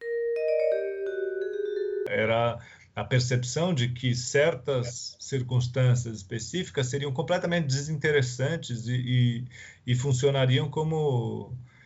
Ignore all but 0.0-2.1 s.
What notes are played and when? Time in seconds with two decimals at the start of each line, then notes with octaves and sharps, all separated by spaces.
0.01 A#4
0.36 D#5
0.48 D5
0.60 C#5
0.72 G4
1.06 F#4
1.42 G#4
1.53 G4
1.65 F#4
1.76 A4